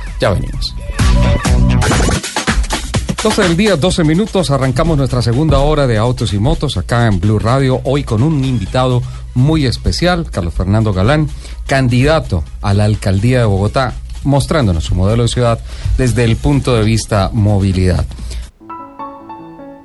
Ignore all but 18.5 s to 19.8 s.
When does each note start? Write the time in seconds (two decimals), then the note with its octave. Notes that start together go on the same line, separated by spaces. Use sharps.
18.60 A2
18.70 B5 E6
18.79 C#4
18.99 C#4 A5 C#6
19.20 A2
19.29 A5
19.39 E3
19.59 C#4